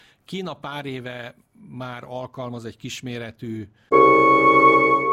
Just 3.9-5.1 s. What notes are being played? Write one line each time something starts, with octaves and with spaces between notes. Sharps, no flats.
C2 C#3 C#6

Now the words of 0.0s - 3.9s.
Kína pár éve már alkalmaz egy kisméretű